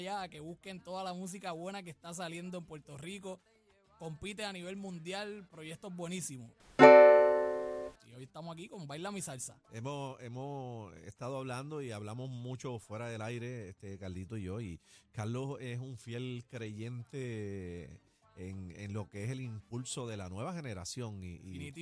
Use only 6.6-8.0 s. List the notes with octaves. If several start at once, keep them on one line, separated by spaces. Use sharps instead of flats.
C4 F#4 A4 D5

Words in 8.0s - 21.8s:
Y hoy estamos aquí con Baila Mi Salsa. Hemos, hemos estado hablando y hablamos mucho fuera del aire, este Carlito y yo, y Carlos es un fiel creyente en, en lo que es el impulso de la nueva generación y, y-